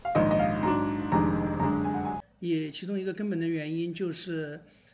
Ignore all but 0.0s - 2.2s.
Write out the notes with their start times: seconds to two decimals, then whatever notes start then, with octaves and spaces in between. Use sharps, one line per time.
0.05 F5
0.15 A#1 G#2 D#3 D#5
0.31 D#5
0.39 F5
0.63 G#2 F#3 D4 A#5
1.12 F1 F2 D#3 G#3 D4 A#5
1.60 F#2 D3 G#3 D4 A#5
1.84 G#5
1.94 F#5
2.05 G#5